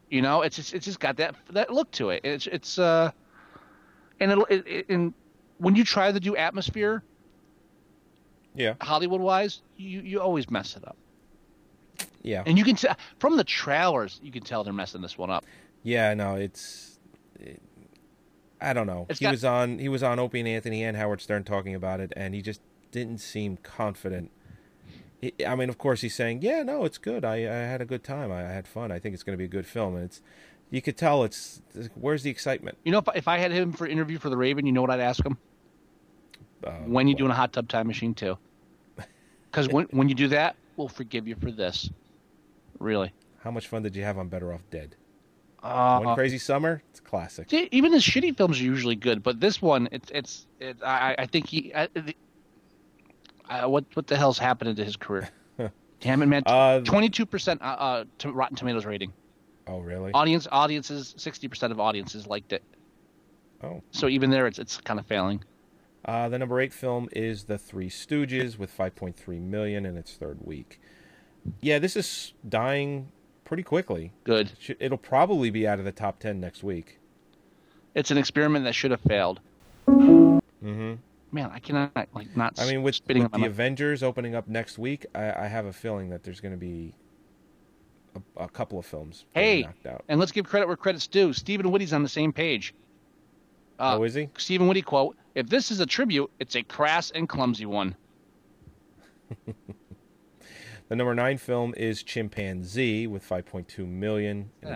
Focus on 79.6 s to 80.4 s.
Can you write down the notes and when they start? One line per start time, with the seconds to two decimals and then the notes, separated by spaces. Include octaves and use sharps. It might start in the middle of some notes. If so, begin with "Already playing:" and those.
79.88 C#4
80.07 E3 E4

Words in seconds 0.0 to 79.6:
You know, it's just, it's just got that that look to it. It's it's uh, and it'll it, it, and when you try to do atmosphere Yeah. Hollywood wise, you you always mess it up. Yeah. And you can tell from the trailers, you can tell they're messing this one up. Yeah. No, it's. It, I don't know. It's he got- was on. He was on Opie and Anthony and Howard Stern talking about it, and he just didn't seem confident. He, I mean, of course, he's saying, "Yeah, no, it's good. I, I had a good time. I, I had fun. I think it's going to be a good film." And it's, you could tell it's. Where's the excitement? You know, if, if I had him for interview for the Raven, you know what I'd ask him? Uh, when you doing a hot tub time machine too? Because when when you do that, we'll forgive you for this. Really. How much fun did you have on Better Off Dead? Uh, One Crazy Summer. It's a classic. See, even his shitty films are usually good, but this one, it's it's it, I I think he. I, the, I, what what the hell's happening to his career? Damn it, man! Uh, Twenty-two percent uh, uh, to Rotten Tomatoes rating. Oh, really? Audience audiences, sixty percent of audiences liked it. Oh. So even there, it's it's kind of failing. Uh, the number eight film is The Three Stooges with 5.3 million in its third week. Yeah, this is dying pretty quickly. Good. It'll probably be out of the top 10 next week. It's an experiment that should have failed.